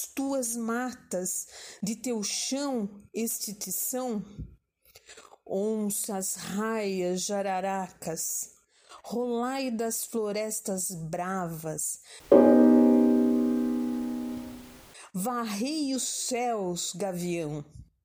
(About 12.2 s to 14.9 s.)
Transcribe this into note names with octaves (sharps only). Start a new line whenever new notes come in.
B3 C#4 D#4 G4 C5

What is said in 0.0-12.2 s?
tuas matas, de teu chão este tição? Onças, raias, jararacas, rolai das florestas bravas,